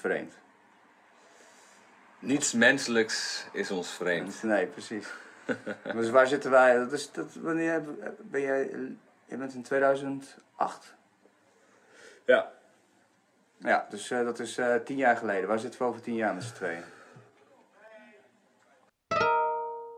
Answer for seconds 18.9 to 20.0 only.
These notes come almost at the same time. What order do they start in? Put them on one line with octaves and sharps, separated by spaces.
E5 D#5 A#4